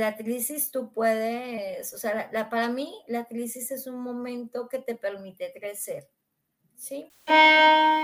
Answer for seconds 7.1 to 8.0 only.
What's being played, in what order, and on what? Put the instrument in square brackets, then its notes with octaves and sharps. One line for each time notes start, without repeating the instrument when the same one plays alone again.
[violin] D#4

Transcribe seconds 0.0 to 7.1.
la crisis tú puedes, o sea, la, para mí la crisis es un momento que te permite crecer, ¿sí?